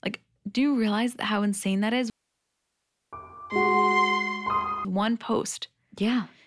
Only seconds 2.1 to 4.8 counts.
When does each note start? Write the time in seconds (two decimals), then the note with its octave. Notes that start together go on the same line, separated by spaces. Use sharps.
3.13 D6
3.51 G#3 F#4 C6
4.46 C6 D#6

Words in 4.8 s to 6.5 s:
One post. Yeah.